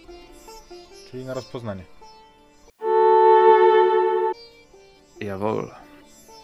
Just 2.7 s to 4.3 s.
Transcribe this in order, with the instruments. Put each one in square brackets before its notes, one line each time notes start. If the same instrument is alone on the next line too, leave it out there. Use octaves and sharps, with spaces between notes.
[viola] F#4 A4